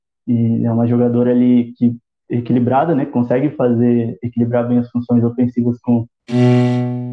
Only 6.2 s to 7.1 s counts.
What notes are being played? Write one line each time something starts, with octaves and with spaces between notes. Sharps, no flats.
B2